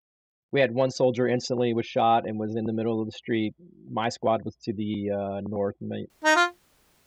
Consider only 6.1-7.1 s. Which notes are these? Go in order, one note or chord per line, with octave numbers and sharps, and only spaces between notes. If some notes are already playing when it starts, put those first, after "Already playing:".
D#4
F4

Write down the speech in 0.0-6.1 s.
we had one soldier instantly was shot and was in the middle of the street my squad was to the uh, north and